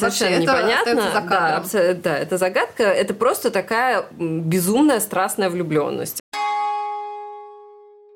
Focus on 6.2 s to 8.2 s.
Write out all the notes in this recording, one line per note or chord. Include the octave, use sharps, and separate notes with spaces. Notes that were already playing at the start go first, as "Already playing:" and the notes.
G#4 C#6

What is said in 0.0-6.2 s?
Нет, совершенно Вообще, непонятно. Это, да, абсо- да, это загадка. Это просто такая безумная страстная влюбленность.